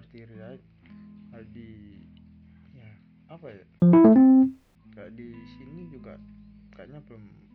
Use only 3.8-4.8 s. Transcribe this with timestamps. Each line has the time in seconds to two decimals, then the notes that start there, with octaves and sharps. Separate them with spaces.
3.82 F3
3.93 E4
4.05 A3
4.16 C4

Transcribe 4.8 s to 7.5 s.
kayak di sini juga kayaknya belum